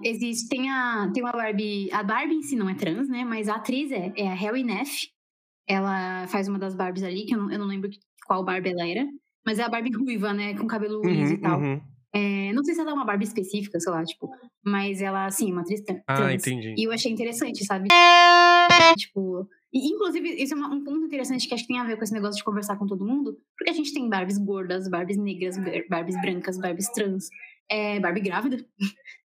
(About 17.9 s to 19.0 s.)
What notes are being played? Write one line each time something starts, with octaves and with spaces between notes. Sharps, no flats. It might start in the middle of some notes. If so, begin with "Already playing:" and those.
Already playing: F4
F4
E4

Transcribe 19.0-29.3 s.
Tipo. E, inclusive, isso é uma- um ponto interessante que acho que tem a ver com esse negócio de conversar com todo mundo. Porque a gente tem Barbies gordas, Barbies negras, bar- Barbies brancas, Barbies trans. É, Barbie grávida.